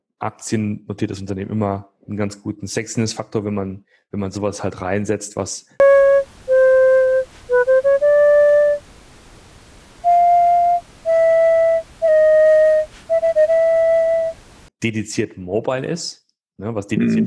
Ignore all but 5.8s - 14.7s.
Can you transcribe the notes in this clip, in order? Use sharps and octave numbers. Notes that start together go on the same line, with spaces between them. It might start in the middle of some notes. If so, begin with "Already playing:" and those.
Already playing: C#5
C5
B4
C5
C#5
D5
F5
E5
E5
D#5
E5
E5
D#5
E5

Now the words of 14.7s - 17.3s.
dediziert mobile ist, ne, was dediziert mhm.